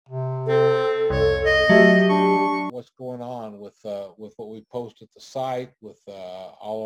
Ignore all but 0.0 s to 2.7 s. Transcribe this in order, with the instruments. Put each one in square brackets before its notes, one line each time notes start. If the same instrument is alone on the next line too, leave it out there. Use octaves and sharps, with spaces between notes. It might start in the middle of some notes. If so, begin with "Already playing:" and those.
[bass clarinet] C3
[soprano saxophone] C4 [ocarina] A4
[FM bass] C2 [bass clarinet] F2 [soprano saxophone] C#5
[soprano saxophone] D#5
[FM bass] F#3 [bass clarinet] A3 [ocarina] G4
[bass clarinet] D4 [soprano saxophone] C#6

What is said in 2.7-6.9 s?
what's going on with uh, with what we post at the site, with uh, all